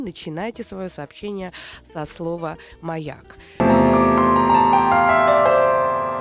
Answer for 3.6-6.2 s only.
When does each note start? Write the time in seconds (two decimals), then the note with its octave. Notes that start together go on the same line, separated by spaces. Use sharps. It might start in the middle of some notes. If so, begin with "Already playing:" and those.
Already playing: E2 C3 F3 A3 A5
3.70 A#5
3.93 D6
4.18 C6
4.36 A#5
4.50 A#5
4.54 A5
4.73 G5
4.92 F5
5.09 E5
5.28 D5
5.46 C5